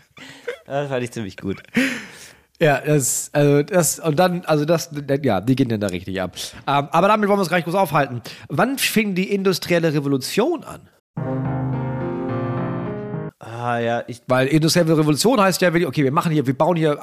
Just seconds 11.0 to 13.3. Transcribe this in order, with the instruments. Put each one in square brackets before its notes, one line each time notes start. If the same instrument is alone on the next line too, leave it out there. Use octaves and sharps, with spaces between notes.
[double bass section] C3 [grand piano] D#3
[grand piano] D#2
[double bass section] C3
[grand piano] A#3
F3
A#2
A#1
G#3
D#3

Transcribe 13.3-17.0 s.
Ah ja, ich Weil industrielle Revolution heißt ja, okay, wir machen hier, wir bauen hier